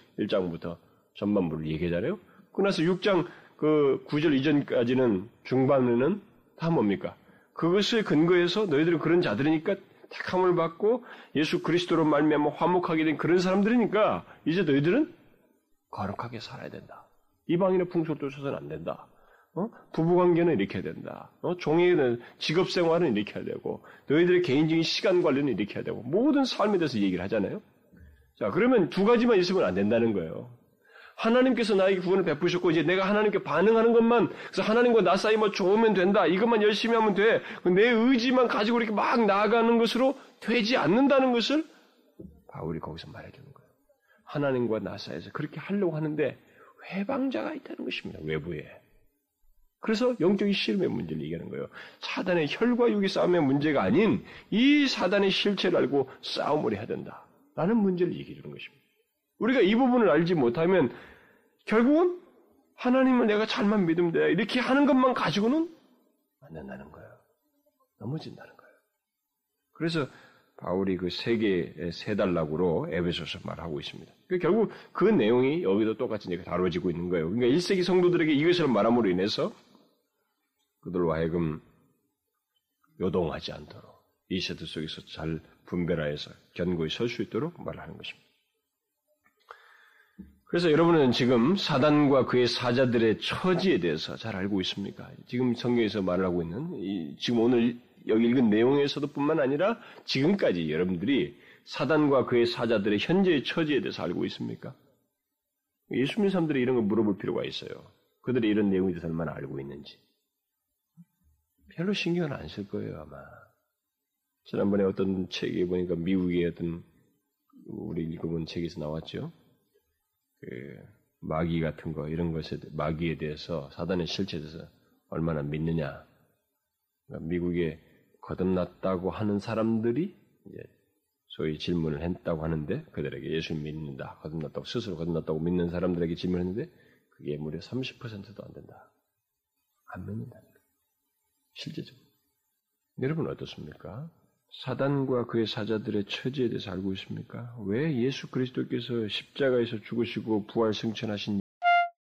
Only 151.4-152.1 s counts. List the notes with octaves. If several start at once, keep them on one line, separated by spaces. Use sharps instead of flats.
F5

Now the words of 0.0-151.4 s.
1장부터 전반부를 얘기하잖아요. 그나서 6장 그 9절 이전까지는 중반에는 다 뭡니까? 그것을 근거해서 너희들은 그런 자들이니까 택함을 받고 예수 그리스도로 말미암아 화목하게 된 그런 사람들이니까 이제 너희들은 거룩하게 살아야 된다. 이방인의 풍속을 쫓아서는 안 된다. 어? 부부관계는 이렇게 해야 된다. 어? 종이는 직업생활은 이렇게 해야 되고 너희들의 개인적인 시간 관리는 이렇게 해야 되고 모든 삶에 대해서 얘기를 하잖아요. 자 그러면 두 가지만 있으면 안 된다는 거예요. 하나님께서 나에게 구원을 베푸셨고 이제 내가 하나님께 반응하는 것만 그래서 하나님과 나 사이 뭐 좋으면 된다. 이것만 열심히 하면 돼. 내 의지만 가지고 이렇게 막 나아가는 것으로 되지 않는다는 것을 바울이 거기서 말해주는 거예요. 하나님과 나 사이에서 그렇게 하려고 하는데 회방자가 있다는 것입니다. 외부에. 그래서 영적인 씨름의 문제를 얘기하는 거예요. 사단의 혈과 육의 싸움의 문제가 아닌 이 사단의 실체를 알고 싸움을 해야 된다. 라는 문제를 얘기해 주는 것입니다. 우리가 이 부분을 알지 못하면 결국은 하나님을 내가 잘만 믿으면 돼. 이렇게 하는 것만 가지고는 안 된다는 거예요. 넘어진다는 거예요. 그래서 바울이 그 세계 세 단락으로 에베소서 말하고 있습니다. 그 결국 그 내용이 여기도 똑같이 다뤄지고 있는 거예요. 그러니까 1세기 성도들에게 이것을 말함으로 인해서 그들로 하여금 요동하지 않도록 이 세대 속에서 잘 분별하여서 견고히 설수 있도록 말하는 것입니다. 그래서 여러분은 지금 사단과 그의 사자들의 처지에 대해서 잘 알고 있습니까? 지금 성경에서 말을 하고 있는 이, 지금 오늘 여기 읽은 내용에서도 뿐만 아니라 지금까지 여러분들이 사단과 그의 사자들의 현재의 처지에 대해서 알고 있습니까? 예수 믿는 사람들이 이런 걸 물어볼 필요가 있어요. 그들이 이런 내용에 대해서 얼마나 알고 있는지. 별로 신경을 안쓸 거예요, 아마. 지난번에 어떤 책에 보니까 미국의 어떤 우리 읽어본 책에서 나왔죠. 그 마귀 같은 거 이런 것에 마귀에 대해서 사단의 실체에 대해서 얼마나 믿느냐. 그러니까 미국에 거듭났다고 하는 사람들이 이제 소위 질문을 했다고 하는데 그들에게 예수 믿는다, 거듭났다고 스스로 거듭났다고 믿는 사람들에게 질문했는데 그게 무려 30%도 안 된다. 안 믿는다. 실제적으로. 여러분 어떻습니까? 사단과 그의 사자들의 처지에 대해서 알고 있습니까? 왜 예수 그리스도께서 십자가에서 죽으시고 부활 승천하신